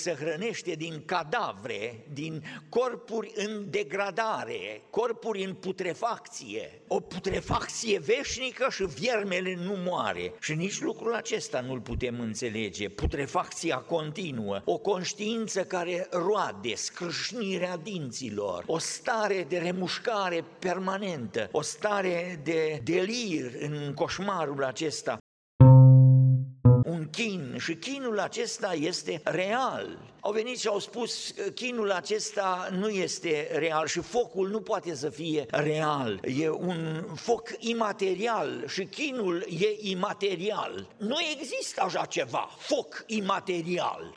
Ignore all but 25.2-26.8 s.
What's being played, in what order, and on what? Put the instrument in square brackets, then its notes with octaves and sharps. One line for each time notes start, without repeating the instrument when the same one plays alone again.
[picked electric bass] C3
B2